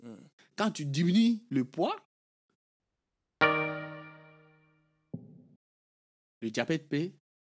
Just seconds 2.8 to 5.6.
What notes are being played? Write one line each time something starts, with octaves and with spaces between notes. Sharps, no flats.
D#3 A#4 D5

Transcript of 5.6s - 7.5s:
le diabète P,